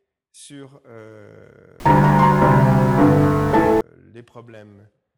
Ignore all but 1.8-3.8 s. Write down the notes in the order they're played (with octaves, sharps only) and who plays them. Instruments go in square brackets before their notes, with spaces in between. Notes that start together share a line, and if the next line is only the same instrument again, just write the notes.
[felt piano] D2 D3 G3 A#5
A#5
C6
A#5
D2 C3 G3
G2 D3 A3
E3 A3 A5